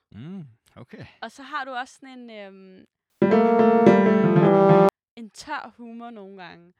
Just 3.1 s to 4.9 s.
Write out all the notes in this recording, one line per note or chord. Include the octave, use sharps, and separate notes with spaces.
G3
A3 A#3
A3
G3
A3
F3
F3
E3 G3
F3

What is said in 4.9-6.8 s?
en tør humor nogle gange.